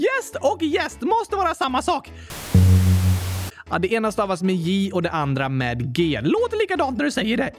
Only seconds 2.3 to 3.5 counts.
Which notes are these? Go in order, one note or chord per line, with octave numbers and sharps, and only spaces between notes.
F#2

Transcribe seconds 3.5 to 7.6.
Ja, det ena stavas med J och det andra med G. Låter likadant när du säger det.